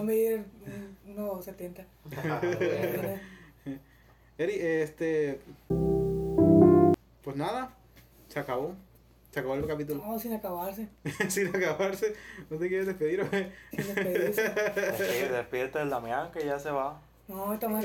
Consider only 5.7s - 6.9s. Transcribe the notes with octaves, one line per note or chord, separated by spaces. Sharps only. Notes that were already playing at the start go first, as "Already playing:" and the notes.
Already playing: C2 C3 E3 G4
G2 E3 E4
F4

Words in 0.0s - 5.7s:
medir unos 70. Ah, bueno. Eri, este,